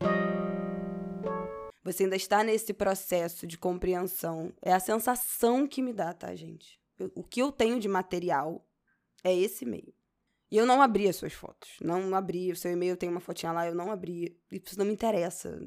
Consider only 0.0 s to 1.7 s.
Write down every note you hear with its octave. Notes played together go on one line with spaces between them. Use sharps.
F3 G3 C#5 D#5
A4 C#5